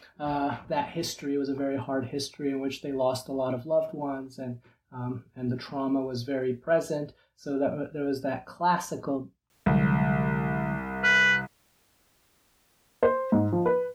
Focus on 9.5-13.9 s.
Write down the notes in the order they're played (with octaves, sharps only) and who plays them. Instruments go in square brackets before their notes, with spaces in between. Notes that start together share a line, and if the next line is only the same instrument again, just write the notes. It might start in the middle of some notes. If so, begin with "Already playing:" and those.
[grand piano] C2 [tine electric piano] D3 F#3 G#3
[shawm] B4 [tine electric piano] F6
[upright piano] C5
G#2
F3
B4